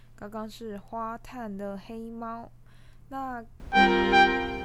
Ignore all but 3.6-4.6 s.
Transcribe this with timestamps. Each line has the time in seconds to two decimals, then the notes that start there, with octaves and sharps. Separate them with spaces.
3.73 G3 C4 F4 A#4 G5
4.12 G5